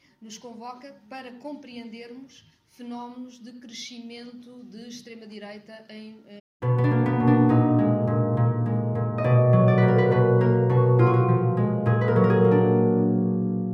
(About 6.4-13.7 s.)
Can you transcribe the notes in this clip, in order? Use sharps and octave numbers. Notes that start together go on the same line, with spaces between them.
B2 B3
B3
D4
A#3
B3
B2
D4
A#2 D#4
G#3
A#2
A#2
G#3
A#2
D#5
B2 D5
F#3
D5
A#3 B4
A#4
B4
B2 B4
A#3 A#4
B2 F#4
A#2 F4
F#4
F4
F3
G#3
A#2 G#4
B4
A#4
F#3
A#4
G#4
A#3
D4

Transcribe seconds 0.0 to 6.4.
nos convoca para compreendermos fenómenos de crescimento de extrema-direita em,